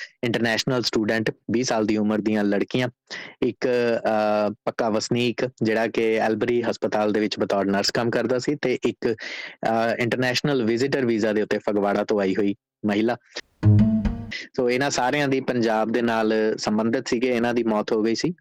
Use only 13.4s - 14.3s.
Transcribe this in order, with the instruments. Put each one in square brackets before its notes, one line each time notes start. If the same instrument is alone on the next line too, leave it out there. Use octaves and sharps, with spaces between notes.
[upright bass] G#2
A3
A#3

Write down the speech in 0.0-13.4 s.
ਇੰਟਰਨੈਸ਼ਨਲ ਸਟੂਡੈਂਟ 20 ਸਾਲ ਦੀ ਉਮਰ ਦੀਆਂ ਲੜਕੀਆਂ, ਇੱਕ ਪੱਕਾ ਵਸਨੀਕ ਜਿਹੜਾ ਕਿ ਐਲਬਰੀ ਹਸਪਤਾਲ ਦੇ ਵਿੱਚ ਬਤੌਰ ਨਰਸ ਕੰਮ ਕਰਦਾ ਸੀ ਤੇ ਇੱਕ ਇੰਟਰਨੈਸ਼ਨਲ ਵਿਜ਼ਿਟਰ ਵੀਜ਼ਾ ਦੇ ਉੱਤੇ ਫਗਵਾੜਾ ਤੋਂ ਆਈ ਹੋਈ ਮਹਿਲਾ।